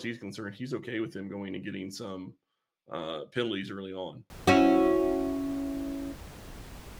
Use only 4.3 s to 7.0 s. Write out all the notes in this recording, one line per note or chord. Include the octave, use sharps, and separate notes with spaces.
C#4 E4 F#4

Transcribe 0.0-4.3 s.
he's concerned, he's okay with him going and getting some uh, penalties early on,